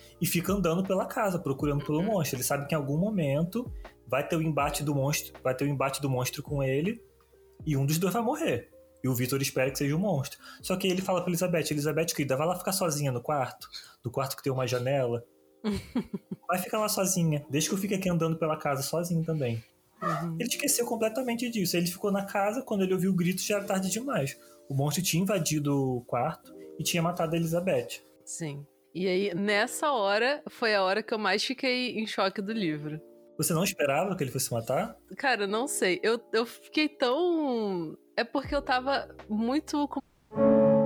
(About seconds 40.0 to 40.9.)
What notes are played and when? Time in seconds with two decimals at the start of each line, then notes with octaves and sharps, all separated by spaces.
40.34 D3 A3 C#4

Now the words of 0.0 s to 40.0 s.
e fica andando pela casa, procurando pelo uhum. monstro. Ele sabe que em algum momento vai ter o embate do monstro, vai ter o embate do monstro com ele e um dos dois vai morrer. E o Victor espera que seja um monstro. Só que ele fala pra Elizabeth, Elizabeth, querida, vai lá ficar sozinha no quarto, do quarto que tem uma janela. vai ficar lá sozinha, deixa que eu fique aqui andando pela casa sozinho também. Uhum. Ele esqueceu completamente disso. Ele ficou na casa, quando ele ouviu o grito, já era tarde demais. O monstro tinha invadido o quarto e tinha matado a Elizabeth. Sim. E aí, nessa hora, foi a hora que eu mais fiquei em choque do livro. Você não esperava que ele fosse matar? Cara, não sei. Eu, eu fiquei tão. É porque eu tava muito com